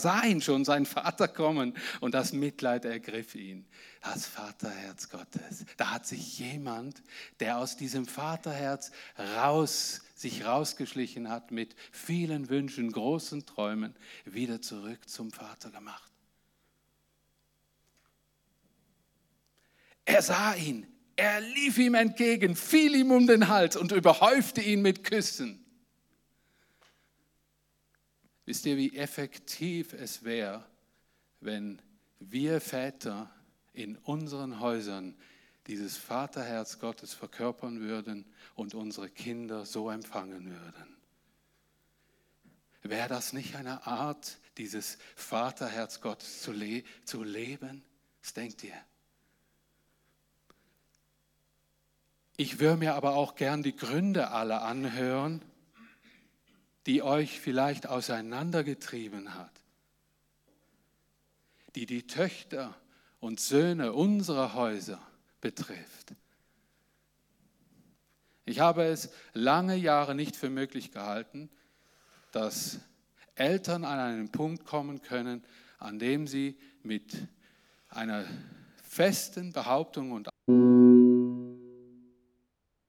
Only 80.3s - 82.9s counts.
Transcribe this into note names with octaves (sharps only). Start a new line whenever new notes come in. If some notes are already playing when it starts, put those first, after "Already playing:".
B2